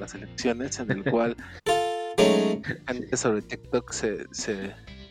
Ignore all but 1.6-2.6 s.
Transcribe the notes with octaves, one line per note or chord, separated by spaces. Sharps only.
F4 A4
F#3 G#3 A3 C#4 D#4